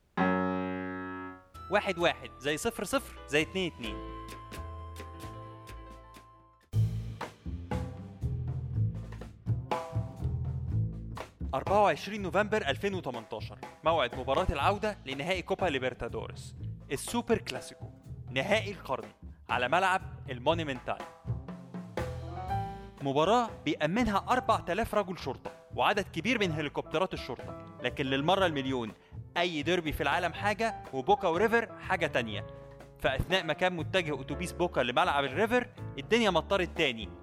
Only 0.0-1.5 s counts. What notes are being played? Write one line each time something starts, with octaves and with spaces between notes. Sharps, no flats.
F#2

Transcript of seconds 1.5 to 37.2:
واحد واحد زي صفر صفر زي اتنين اتنين. أربعة وعشرين نوفمبر 2018 موعد مباراة العودة لنهائي كوبا ليبرتادورس السوبر كلاسيكو نهائي القرن على ملعب المونيمنتال. مباراة بيأمنها 4000 رجل شرطة وعدد كبير من هليكوبترات الشرطة. لكن للمرة المليون أي ديربي في العالم حاجة وبوكا وريفر حاجة تانية. فأثناء ما كان متجه أتوبيس بوكا لملعب الريفر الدنيا مطرت تاني.